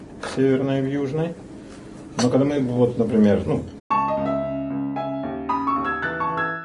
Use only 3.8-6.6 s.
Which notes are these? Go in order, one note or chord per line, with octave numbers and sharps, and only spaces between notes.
C#2 A5 C#6
D#5
C#2
E5
C#3
C#2
C#3 E5 G#5
D#2
C#3 B5 D#6
C#6 E6
D#2
E6 G#6
E3 F#6 A6
A5 C#6
E3
E6 G#6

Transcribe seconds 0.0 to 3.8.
в северной и в южной. Но когда мы, вот, например, ну,